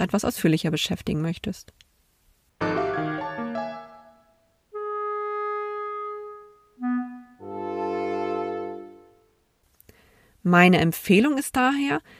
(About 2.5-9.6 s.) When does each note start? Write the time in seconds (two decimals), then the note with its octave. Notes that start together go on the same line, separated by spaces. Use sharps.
2.61 G#1 F3 D#4 A4 D6 F#6
2.75 F#4 G4 E5 F5
2.94 D#3 F5 G#6
3.18 C#5 A5
3.38 A#3
3.55 E5 G#5
4.74 G#4
6.79 B3
7.41 G2 F4 A4